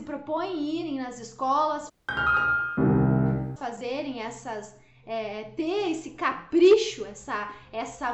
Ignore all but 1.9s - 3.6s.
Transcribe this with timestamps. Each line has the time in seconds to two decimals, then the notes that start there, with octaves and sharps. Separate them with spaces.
2.09 G6
2.17 F6
2.27 D#6
2.37 F6
2.77 C2 C3 D#3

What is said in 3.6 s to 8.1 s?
fazerem essas, é, ter esse capricho, essa, essa